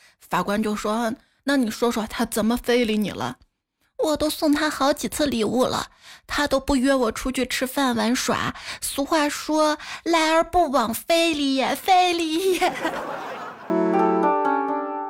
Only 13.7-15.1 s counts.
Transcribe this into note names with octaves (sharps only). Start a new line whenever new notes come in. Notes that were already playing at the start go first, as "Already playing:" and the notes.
Already playing: F#3 A3 E4 A4
G4
A4
D4
C#4
D4